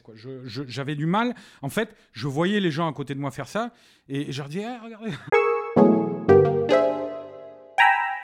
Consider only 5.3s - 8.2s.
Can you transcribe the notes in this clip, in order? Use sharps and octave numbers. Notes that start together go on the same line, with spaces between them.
G#4 A#4 C#6 E6
B2 E3 F#3 G#3 A3 G#4
G2 D3 A#3 B3 G4
A#3
D4 G#4 C5 E5
G5 G#5 A#5 B5 E6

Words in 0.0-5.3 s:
quoi. J'avais du mal. En fait, je voyais les gens à côté de moi faire ça, et je leur disais, eh, regardez.